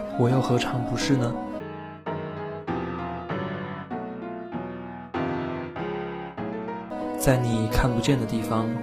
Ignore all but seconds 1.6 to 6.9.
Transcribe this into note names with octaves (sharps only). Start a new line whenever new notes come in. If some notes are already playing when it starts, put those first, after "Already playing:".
Already playing: F#2 D#3 G#3 A4
G1 F#2 D#3 G#3 A#4
G#4
E1 E2 C3 F3 G4
F4
A1 G2 D3 F#3
C2 B2 F#3 A3 F#4
F4
E2 B2 F#3
G1 F2 C3 D#3 F4
C#2 C#3 F3 G#3
B1 A2 F#3 G#4
A4
A#4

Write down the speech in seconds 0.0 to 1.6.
我又何尝不是呢？